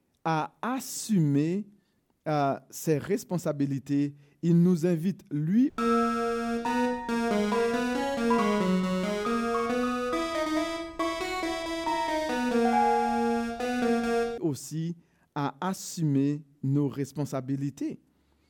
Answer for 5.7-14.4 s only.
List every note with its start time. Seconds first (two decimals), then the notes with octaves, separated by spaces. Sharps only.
5.78 A#3 E6
6.65 B3 A#5
7.09 A#3
7.31 G#3
7.52 A#3 B5
7.74 B3
7.95 C#4
8.17 A#3
8.30 B5
8.38 G#3 C#6
8.60 F#3
8.83 F#3
9.03 G#3
9.25 A#3 D#6
9.55 C#6
9.69 B3
9.83 D#6
10.13 E4 D#6
10.35 D#4
10.47 D#4
10.57 E4
10.99 E4 C#6
11.21 F#4
11.43 E4
11.65 E4
11.86 E4 A#5
12.08 D#4
12.29 B3
12.51 A#3
12.65 F#5
12.73 G#5
13.60 B3 F#5
13.82 A#3
14.03 A#3